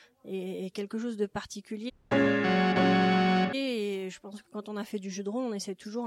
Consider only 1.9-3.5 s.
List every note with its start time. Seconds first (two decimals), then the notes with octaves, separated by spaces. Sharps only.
2.11 A#2 G#3 C#4
2.44 F#3
2.76 A#2 F#3 G#3 C#4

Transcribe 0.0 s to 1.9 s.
est, est quelque chose de particulier.